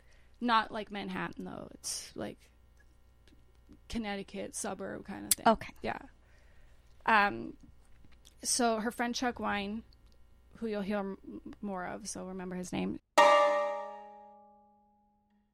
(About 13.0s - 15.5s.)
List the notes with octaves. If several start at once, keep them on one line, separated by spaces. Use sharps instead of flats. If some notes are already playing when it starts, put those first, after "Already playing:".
G#3 D5 A#5